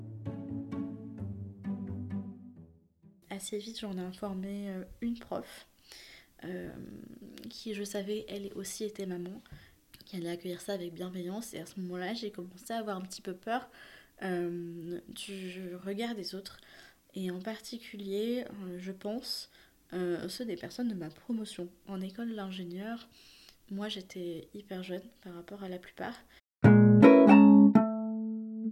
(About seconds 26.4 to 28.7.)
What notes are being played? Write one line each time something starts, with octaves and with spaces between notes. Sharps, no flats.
A#2 G#3
A3 C#4 E4 F#4 A#4 B4
G#3 C#4 F#5 A5 A#5
A3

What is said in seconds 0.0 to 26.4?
Assez vite, j'en ai informé euh, une prof qui, je savais, elle aussi était maman, qui allait accueillir ça avec bienveillance. Et à ce moment-là, j'ai commencé à avoir un petit peu peur du regard des autres. Et en particulier, je pense, euh, ceux des personnes de ma promotion. En école d'ingénieur, moi j'étais hyper jeune par rapport à la plupart.